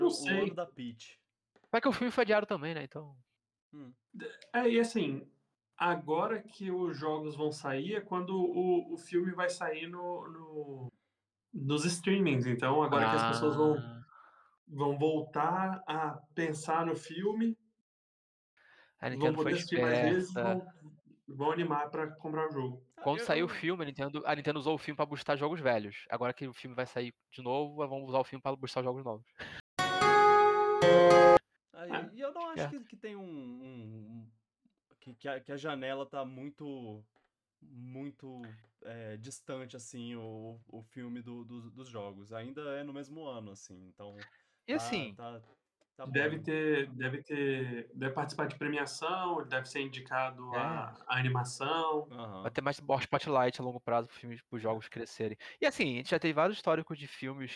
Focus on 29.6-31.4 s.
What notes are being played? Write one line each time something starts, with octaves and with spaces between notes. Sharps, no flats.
F#4
G#4
F3
G#4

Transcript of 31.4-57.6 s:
Aí, Ah, e eu não acho que, que tem um. um- um- que, que, a, que a janela tá muito. Muito é, distante, assim, o, o filme do, do- dos jogos. Ainda é no mesmo ano, assim. Então. E tá- assim, Tá, tá bom. Deve ter, deve ter, deve participar de premiação, deve ser indicado É. a, a animação. Aham. Vai ter mais spotlight a longo prazo para filmes, os jogos crescerem. E assim, a gente já teve vários históricos de filmes